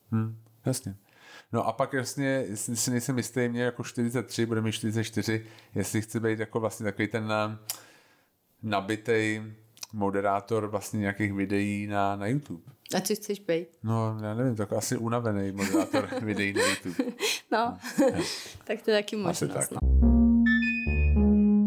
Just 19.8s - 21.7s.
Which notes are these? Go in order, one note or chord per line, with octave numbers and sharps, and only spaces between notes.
C2
A#3
A6
D#7
D2
G#3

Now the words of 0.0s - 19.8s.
Hm, jasně. No a pak jasně, jestli si nejsem jistý, mě jako 43, bude mi 44, jestli chci být jako vlastně takový ten uh, nabitej moderátor vlastně nějakých videí na, na YouTube. a co chceš být? No, já nevím, tak asi unavený moderátor videí na YouTube. No, tak to je taky možnost. Asi tak, no.